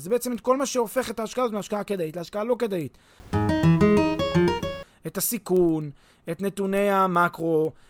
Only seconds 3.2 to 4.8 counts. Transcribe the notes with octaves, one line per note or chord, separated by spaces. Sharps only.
G#2
D#4
E3
G#3
D#4
C#5
F3
A#4
C#5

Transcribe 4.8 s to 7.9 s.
את הסיכון, את נתוני המקרו,